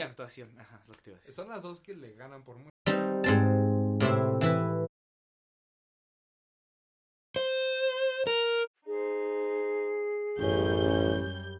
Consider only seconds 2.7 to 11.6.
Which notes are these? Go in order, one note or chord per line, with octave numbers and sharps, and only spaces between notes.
G3 C4 D#4
G#2 C4 A5
A2 C3 C4 E4
E3 E4 B4
C5
A#4
D#4 G#4 C5
A1 F#2 G3 C#4 G6